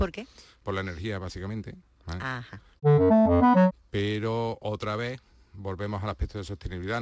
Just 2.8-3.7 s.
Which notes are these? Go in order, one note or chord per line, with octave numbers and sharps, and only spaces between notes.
D3
F#2
A3
F2
B3
F#3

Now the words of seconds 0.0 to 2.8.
¿Por qué? Por la energía, básicamente. ¿vale? Ajá.